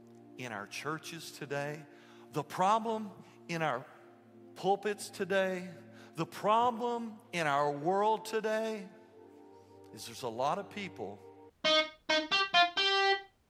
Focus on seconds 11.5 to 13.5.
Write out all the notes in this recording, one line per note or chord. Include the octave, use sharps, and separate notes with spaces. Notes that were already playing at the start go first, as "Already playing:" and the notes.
D#4
D#4
G4
F4
G4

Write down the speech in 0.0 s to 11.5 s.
in our churches today, the problem in our pulpits today, the problem in our world today is there's a lot of people